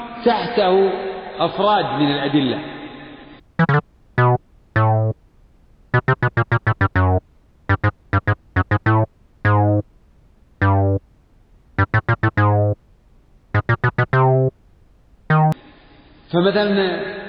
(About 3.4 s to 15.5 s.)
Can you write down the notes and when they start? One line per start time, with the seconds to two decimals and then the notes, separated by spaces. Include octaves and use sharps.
3.59 E3
3.69 C#3
3.74 D3
4.18 B2
4.76 A2
5.94 B2
6.08 C3
6.23 B2
6.37 A#2
6.52 A#2
6.67 A2
6.81 G2
6.96 F#2
7.69 G2
7.84 G#2
8.13 G2
8.27 G#2
8.56 F#2
8.71 G#2
8.86 A2
9.45 G#2
10.62 G2
11.78 G2
11.94 A2
12.09 A#2
12.23 A2
12.37 G#2
13.54 G#2
13.69 A#2
13.84 B2
13.98 B2
14.13 C3
15.30 D#3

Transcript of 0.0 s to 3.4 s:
تحته أفراد من الأدلة.